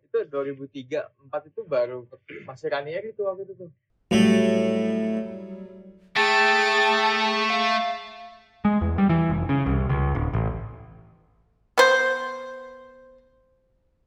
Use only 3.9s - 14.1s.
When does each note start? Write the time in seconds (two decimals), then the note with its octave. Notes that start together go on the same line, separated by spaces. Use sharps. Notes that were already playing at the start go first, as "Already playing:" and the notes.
4.11 A2 F#3 G3 A3
6.16 A3 G#4 G5 A5
7.50 F5
8.65 G#3
8.81 E2
8.98 G3
9.09 E3
9.30 F1
9.49 C#3
9.66 C2
9.90 C#2
10.15 D1
10.34 A1
11.78 B3 C5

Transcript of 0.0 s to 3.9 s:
Itu 2003 4 itu baru masih Ranieri itu waktu itu tuh.